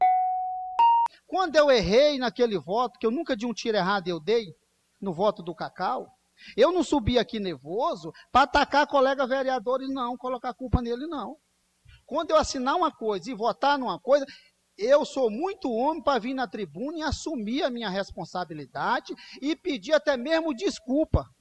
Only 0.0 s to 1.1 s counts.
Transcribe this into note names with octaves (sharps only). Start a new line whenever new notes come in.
F#5
A#5